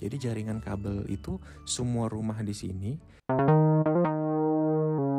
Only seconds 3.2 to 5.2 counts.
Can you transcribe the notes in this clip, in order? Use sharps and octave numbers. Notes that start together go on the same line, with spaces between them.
C3
C#3
D#3
D#3
F3
D#3
C#3